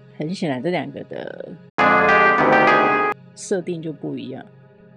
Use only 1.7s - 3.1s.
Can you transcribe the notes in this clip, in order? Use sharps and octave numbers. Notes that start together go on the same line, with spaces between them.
F2 D3 G#3 D4 G#4
G4
D2 C3 D#3 B3
G4
G#4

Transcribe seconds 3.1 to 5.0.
设定就不一样。